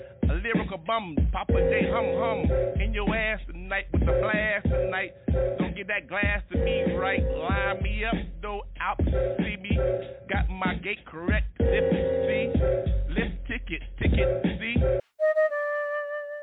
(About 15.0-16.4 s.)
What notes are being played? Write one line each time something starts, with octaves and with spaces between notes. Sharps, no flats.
D#5
D#5
D5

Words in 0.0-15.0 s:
A lyrical bum, Poppa J hum hum in your ass tonight with the blast tonight. Don't get that glass to me right. Line me up, though out see me. Got my gate correct. You see, lift ticket, ticket, see.